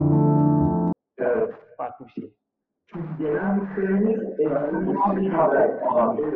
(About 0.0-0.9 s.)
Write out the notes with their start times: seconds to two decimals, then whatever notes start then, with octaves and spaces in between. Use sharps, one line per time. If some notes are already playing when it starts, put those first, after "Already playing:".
Already playing: F2 D3 E3
0.12 A3
0.37 D4
0.60 F2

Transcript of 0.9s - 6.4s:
Evet. farklı bir şey. Çünkü gelen müşterimiz ekstrem bir haber.